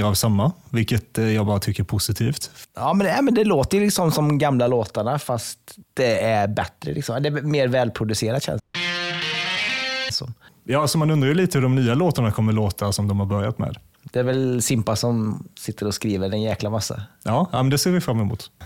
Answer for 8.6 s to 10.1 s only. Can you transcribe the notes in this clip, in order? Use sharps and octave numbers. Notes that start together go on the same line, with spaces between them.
F3
D#3
F3
F#3
G#3
C4